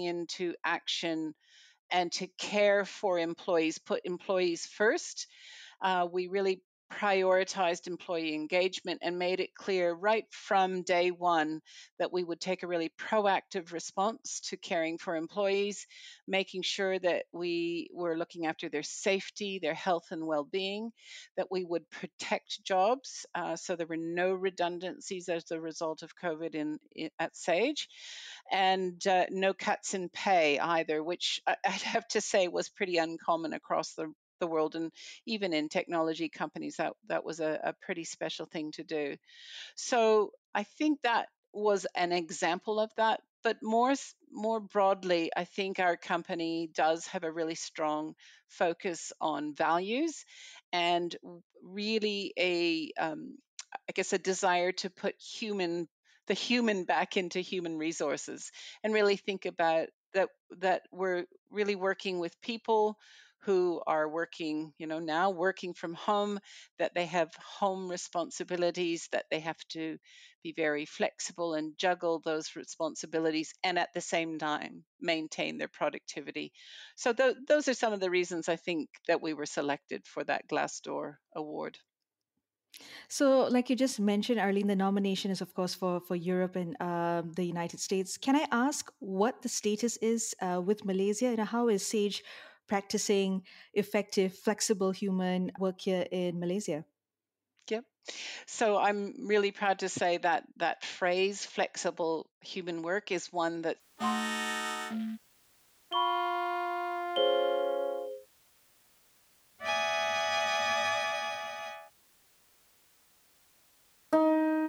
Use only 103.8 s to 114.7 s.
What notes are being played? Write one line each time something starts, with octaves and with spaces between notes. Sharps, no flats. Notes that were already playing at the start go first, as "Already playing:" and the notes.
A3 D#4 F#4 A4 F#5 C6
A3
F4 B5 C#6 G7
C#4 G#4 C5 G7
D5 E5 F#5 G#5 D#6
D#4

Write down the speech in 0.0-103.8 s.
into action and to care for employees, put employees first. Uh, we really prioritized employee engagement and made it clear right from day one that we would take a really proactive response to caring for employees, making sure that we were looking after their safety, their health, and well being, that we would protect jobs uh, so there were no redundancies as a result of COVID in, in at Sage, and uh, no cuts in pay either, which I'd have to say was pretty uncommon across the the world and even in technology companies that that was a, a pretty special thing to do. So i think that was an example of that but more more broadly, I think our company does have a really strong focus on values and really a um, I guess a desire to put human the human back into human resources and really think about that that we're really working with people who are working, you know, now working from home, that they have home responsibilities, that they have to be very flexible and juggle those responsibilities and at the same time maintain their productivity. So, th- those are some of the reasons I think that we were selected for that Glassdoor award. So, like you just mentioned, Arlene, the nomination is, of course, for for Europe and uh, the United States. Can I ask what the status is uh, with Malaysia and how is Sage practicing effective, flexible human work here in Malaysia? Yep. So I'm really proud to say that that phrase, flexible human work, is one that